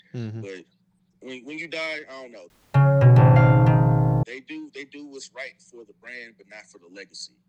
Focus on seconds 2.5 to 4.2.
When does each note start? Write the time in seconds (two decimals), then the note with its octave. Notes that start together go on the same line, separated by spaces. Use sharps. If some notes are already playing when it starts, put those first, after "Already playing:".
2.74 C#3
3.01 B2
3.16 G#1
3.36 F5
3.66 D#3